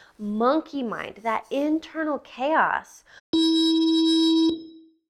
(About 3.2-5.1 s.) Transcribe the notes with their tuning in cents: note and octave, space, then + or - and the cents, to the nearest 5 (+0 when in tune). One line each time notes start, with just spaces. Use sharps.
E4 -30